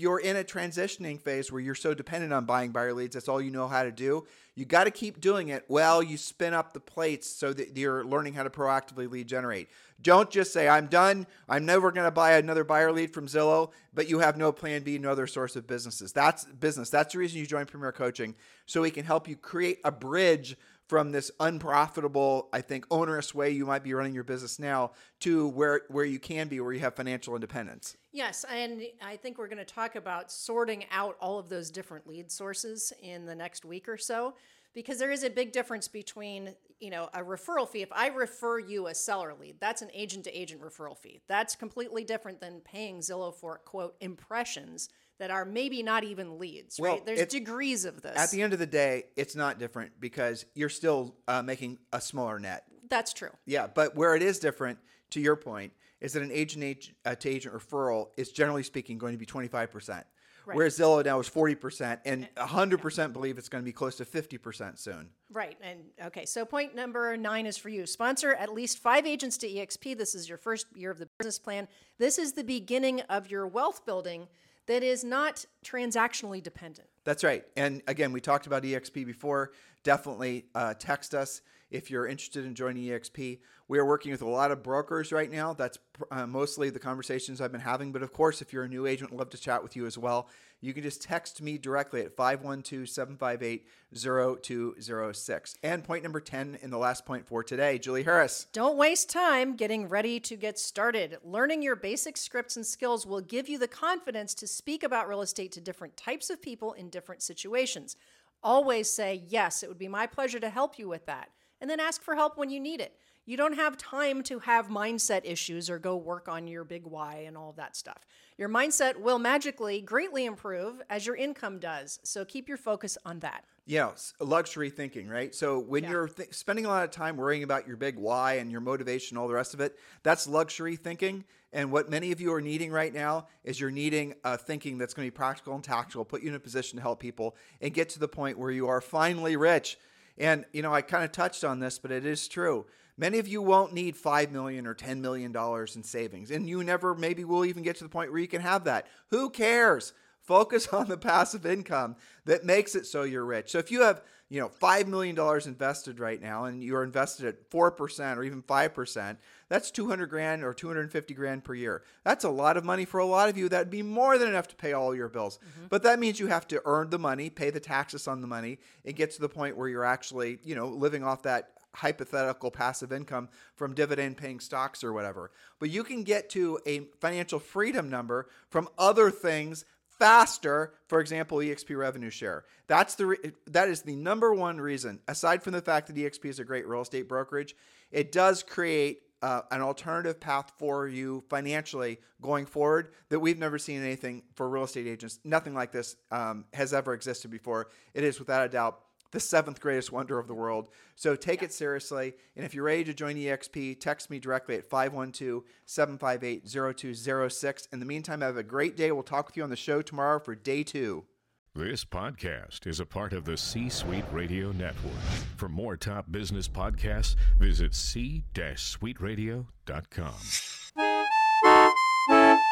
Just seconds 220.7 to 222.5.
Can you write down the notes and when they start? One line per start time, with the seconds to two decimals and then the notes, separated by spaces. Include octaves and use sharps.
220.78 D#4 G#4 G#5
221.10 A5
221.43 D#4 F#4 A4 C6
221.76 C6
222.08 C#4 E4 A4 A5